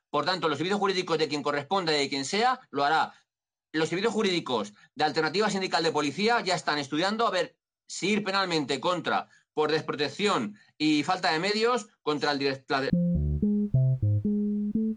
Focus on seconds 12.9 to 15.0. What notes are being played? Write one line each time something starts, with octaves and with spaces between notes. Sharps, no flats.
F3
D2
G#3
C3
G#2
G#3
A3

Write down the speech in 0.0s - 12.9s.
Por tanto, los servicios jurídicos de quien corresponda y de quien sea, lo hará. Los servicios jurídicos de Alternativa Sindical de Policía ya están estudiando a ver si ir penalmente contra por desprotección y falta de medios contra el